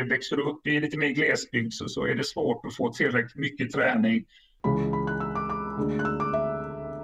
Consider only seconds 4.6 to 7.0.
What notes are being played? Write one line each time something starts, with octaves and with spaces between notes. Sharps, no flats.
C#2 C#3 E3 G#3 B5
B5
F#6
E6
D6
D6
D2 D3 G#3
F#6
E6
D6
E5